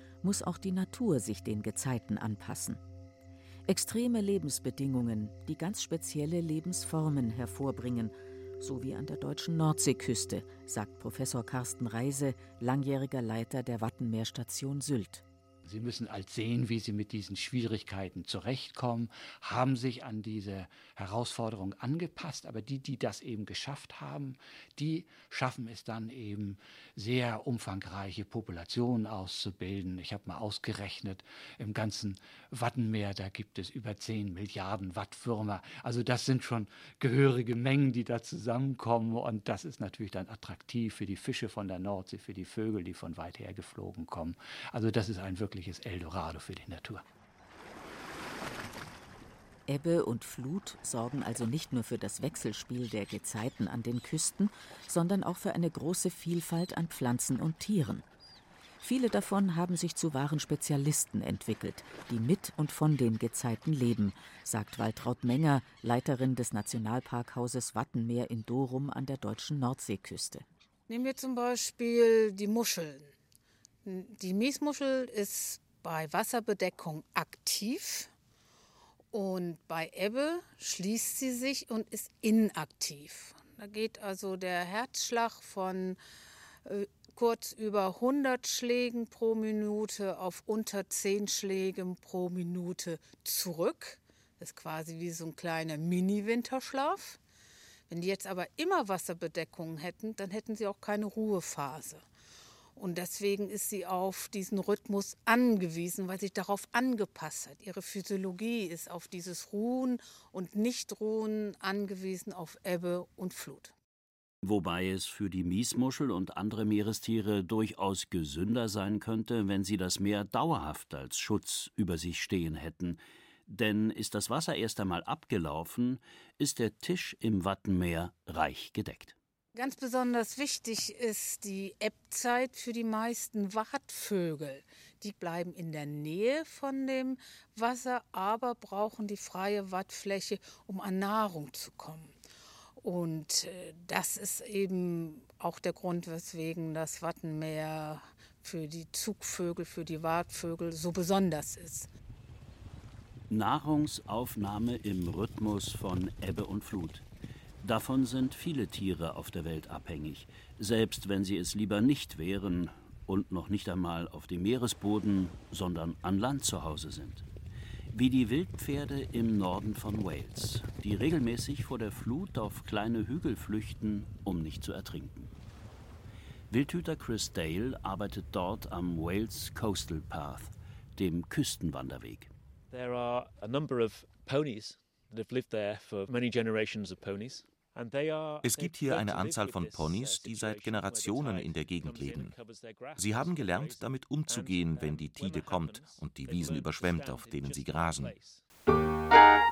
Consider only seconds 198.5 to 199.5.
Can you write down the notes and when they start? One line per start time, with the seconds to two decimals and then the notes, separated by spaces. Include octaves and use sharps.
198.67 D#2 G4 D6
199.11 D#4 G#4 A#4 F5 F#5 A#5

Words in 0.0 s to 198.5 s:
muss auch die Natur sich den Gezeiten anpassen. Extreme Lebensbedingungen, die ganz spezielle Lebensformen hervorbringen, so wie an der deutschen Nordseeküste, sagt Professor Carsten Reise, langjähriger Leiter der Wattenmeerstation Sylt. Sie müssen als sehen, wie Sie mit diesen Schwierigkeiten zurechtkommen, haben sich an diese Herausforderung angepasst, aber die, die das eben geschafft haben, die schaffen es dann eben sehr umfangreiche Populationen auszubilden. Ich habe mal ausgerechnet, im ganzen Wattenmeer, da gibt es über 10 Milliarden Wattwürmer. Also das sind schon gehörige Mengen, die da zusammenkommen und das ist natürlich dann attraktiv für die Fische von der Nordsee, für die Vögel, die von weit her geflogen kommen. Also das ist ein wirklich wirkliches Eldorado für die Natur. Ebbe und Flut sorgen also nicht nur für das Wechselspiel der Gezeiten an den Küsten, sondern auch für eine große Vielfalt an Pflanzen und Tieren. Viele davon haben sich zu wahren Spezialisten entwickelt, die mit und von den Gezeiten leben, sagt Waltraud Menger, Leiterin des Nationalparkhauses Wattenmeer in Dorum an der deutschen Nordseeküste. Nehmen wir zum Beispiel die Muscheln. Die Miesmuschel ist bei Wasserbedeckung aktiv Und bei Ebbe schließt sie sich und ist inaktiv. Da geht also der Herzschlag von äh, kurz über 100 Schlägen pro Minute auf unter 10 Schlägen pro Minute zurück. Das ist quasi wie so ein kleiner Mini-Winterschlaf. Wenn die jetzt aber immer Wasserbedeckungen hätten, dann hätten sie auch keine Ruhephase. Und deswegen ist sie auf diesen Rhythmus angewiesen, weil sie darauf angepasst hat. Ihre Physiologie ist auf dieses Ruhen und Nichtruhen angewiesen, auf Ebbe und Flut. Wobei es für die Miesmuschel und andere Meerestiere durchaus gesünder sein könnte, wenn sie das Meer dauerhaft als Schutz über sich stehen hätten. Denn ist das Wasser erst einmal abgelaufen, ist der Tisch im Wattenmeer reich gedeckt. Ganz besonders wichtig ist die Ebbzeit für die meisten Wattvögel. Die bleiben in der Nähe von dem Wasser, aber brauchen die freie Wattfläche, um an Nahrung zu kommen. Und äh, das ist eben auch der Grund, weswegen das Wattenmeer für die Zugvögel, für die Wartvögel so besonders ist. Nahrungsaufnahme im Rhythmus von Ebbe und Flut. Davon sind viele Tiere auf der Welt abhängig, selbst wenn sie es lieber nicht wären und noch nicht einmal auf dem Meeresboden, sondern an Land zu Hause sind. Wie die Wildpferde im Norden von Wales, die regelmäßig vor der Flut auf kleine Hügel flüchten, um nicht zu ertrinken. Wildhüter Chris Dale arbeitet dort am Wales Coastal Path, dem Küstenwanderweg. There are a number of ponies that have lived there for many. Es gibt hier eine Anzahl von Ponys, die seit Generationen in der Gegend leben. Sie haben gelernt, damit umzugehen, wenn die Tide kommt und die Wiesen überschwemmt, auf denen sie grasen.